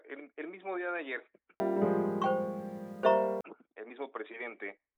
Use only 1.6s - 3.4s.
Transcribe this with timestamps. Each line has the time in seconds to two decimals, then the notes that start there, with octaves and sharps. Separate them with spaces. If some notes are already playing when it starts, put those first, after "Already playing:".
Already playing: G3 A#3 C#4 F4 A#4 E5
1.76 G3
1.81 F3 G#3
2.22 C5 G5 C#6
3.03 G3 A#3 C5 E5 A#5 C#6